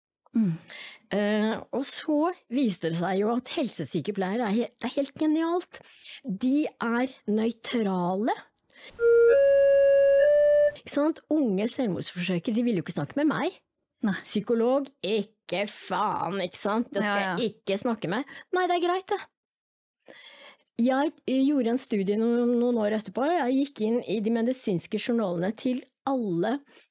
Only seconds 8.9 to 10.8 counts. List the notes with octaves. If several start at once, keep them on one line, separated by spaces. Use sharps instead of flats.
A#4
C#5
D5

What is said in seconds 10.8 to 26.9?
Unge selvmordsforsøkere de ville jo ikke snakke med meg. Nei. Psykolog, ikke faen, ikke sant. Det skal ja, ja. jeg ikke snakke med. Nei, det er greit, det. Jeg gjorde en studie noen, noen år etterpå. Jeg gikk inn i de medisinske journalene til alle